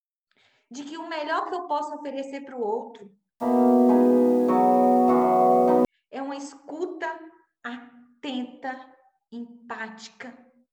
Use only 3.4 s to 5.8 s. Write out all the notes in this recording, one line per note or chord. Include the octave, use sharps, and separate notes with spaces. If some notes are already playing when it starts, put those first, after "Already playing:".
Already playing: B2 A#3 E4
G#3 D#4 G#4 B4
F#3 B3 F#4
F#2 E3 B3 F#4
B3 D#4